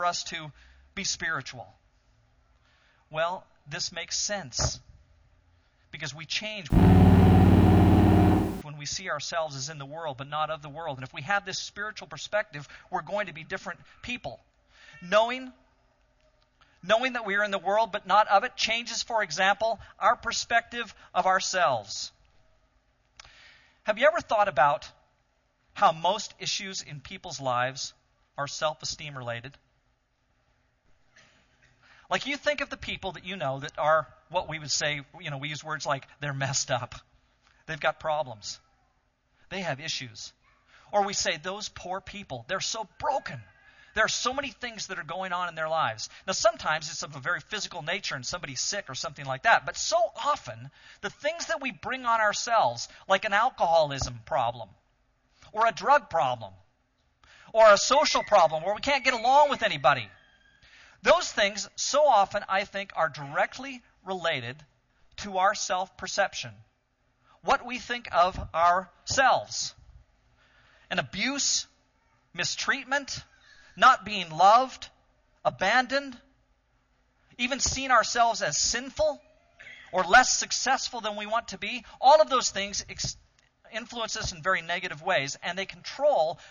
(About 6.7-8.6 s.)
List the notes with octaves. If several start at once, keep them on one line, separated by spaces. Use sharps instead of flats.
A1 F#2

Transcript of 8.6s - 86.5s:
when we see ourselves as in the world but not of the world. And if we have this spiritual perspective, we're going to be different people. Knowing knowing that we are in the world but not of it changes for example our perspective of ourselves. Have you ever thought about how most issues in people's lives are self-esteem related? Like you think of the people that you know that are what we would say, you know, we use words like they're messed up. They've got problems. They have issues. Or we say, those poor people, they're so broken. There are so many things that are going on in their lives. Now, sometimes it's of a very physical nature and somebody's sick or something like that. But so often, the things that we bring on ourselves, like an alcoholism problem, or a drug problem, or a social problem where we can't get along with anybody, those things so often, I think, are directly related to our self perception what we think of ourselves. An abuse, mistreatment, not being loved, abandoned, even seeing ourselves as sinful or less successful than we want to be, all of those things ex- influence us in very negative ways, and they control